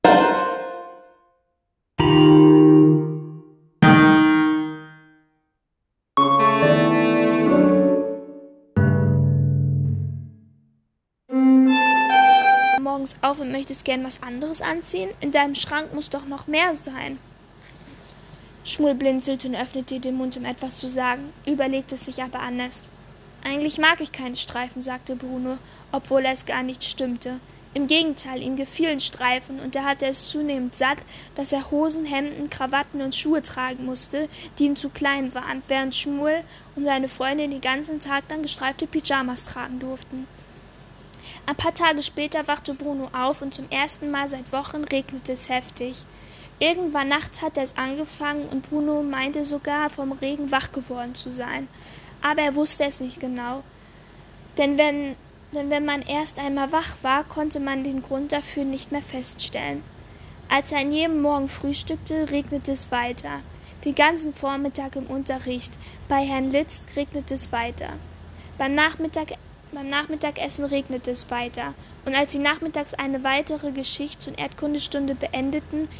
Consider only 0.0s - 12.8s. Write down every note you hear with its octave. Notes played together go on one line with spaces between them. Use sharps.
F4 A#4 C5 F#5 A5
D#3 F4 G4 A#5 B5
D#3
C#3 C#6
A3
E2 D#3 D5
F#2 D4 A4 C#5
G2 C#3 A3
C4
A5
G5
G5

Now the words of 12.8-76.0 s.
morgens auf und möchtest gern was anderes anziehen? In deinem Schrank muss doch noch mehr sein. Schmuel blinzelte und öffnete den Mund, um etwas zu sagen, überlegte es sich aber anders. Eigentlich mag ich keine Streifen, sagte Bruno, obwohl es gar nicht stimmte. Im Gegenteil, ihm gefielen Streifen, und er hatte es zunehmend satt, dass er Hosen, Hemden, Krawatten und Schuhe tragen musste, die ihm zu klein waren, während Schmuel und seine Freundin den ganzen Tag lang gestreifte Pyjamas tragen durften. Ein paar Tage später wachte Bruno auf, und zum ersten Mal seit Wochen regnete es heftig. Irgendwann nachts hatte es angefangen, und Bruno meinte sogar, vom Regen wach geworden zu sein aber er wusste es nicht genau. Denn wenn, denn wenn man erst einmal wach war, konnte man den Grund dafür nicht mehr feststellen. Als er an jedem Morgen frühstückte, regnete es weiter. Den ganzen Vormittag im Unterricht. Bei Herrn Litz regnete es weiter. Beim, Nachmittag, beim Nachmittagessen regnete es weiter. Und als sie nachmittags eine weitere Geschichts- und Erdkundestunde beendeten,